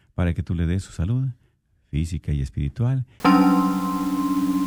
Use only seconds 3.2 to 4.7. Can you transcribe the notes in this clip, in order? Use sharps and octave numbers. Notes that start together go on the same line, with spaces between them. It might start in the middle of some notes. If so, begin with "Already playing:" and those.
F#3 G3 C#4 D4 C6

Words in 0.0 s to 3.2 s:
para que tú le des su salud física y espiritual